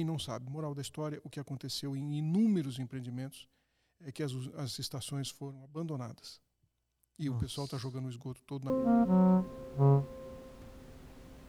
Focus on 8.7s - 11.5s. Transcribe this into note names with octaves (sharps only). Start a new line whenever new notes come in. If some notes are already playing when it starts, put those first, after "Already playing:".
Already playing: C4
A#3
F#3
C#3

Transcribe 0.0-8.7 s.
não sabe. Moral da história: o que aconteceu em inúmeros empreendimentos é que as, as estações foram abandonadas. E Nossa. o pessoal está jogando o esgoto todo na